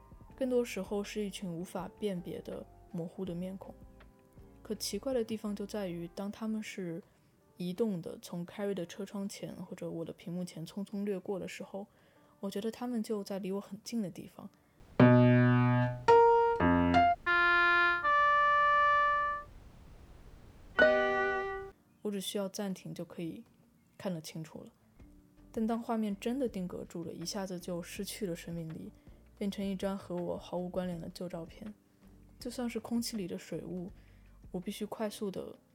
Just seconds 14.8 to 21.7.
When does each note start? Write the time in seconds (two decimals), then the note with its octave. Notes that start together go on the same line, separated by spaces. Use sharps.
15.00 B2
16.08 A#4
16.60 F2
16.94 F5
17.27 F4
18.04 D5
20.79 B3 G4 D#5 F#6